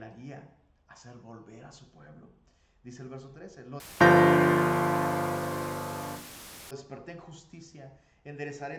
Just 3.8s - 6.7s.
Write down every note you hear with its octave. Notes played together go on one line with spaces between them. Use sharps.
G1 G2 F3 F4 G6 A#6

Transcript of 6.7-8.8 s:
desperté en justicia, enderezaré